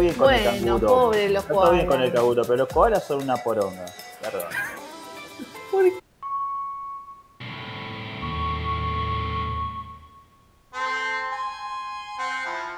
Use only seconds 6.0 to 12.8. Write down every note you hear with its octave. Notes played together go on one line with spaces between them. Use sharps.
C#6
C2 A2
D#2 C#6
C4 A4 C6
G#5 C6
C4 F#5 G#5
F3 E4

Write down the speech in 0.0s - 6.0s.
bien con el canguro. pobre los Está todo bien con el canguro, pero los koalas son una poronga. Perdón. ¿Por qué?